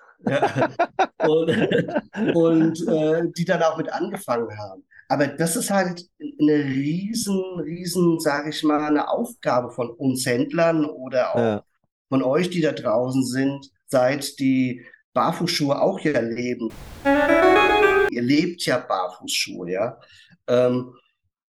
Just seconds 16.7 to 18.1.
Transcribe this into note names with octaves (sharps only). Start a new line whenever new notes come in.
C#4
D4
E4
F#4
G#4
G#4
G4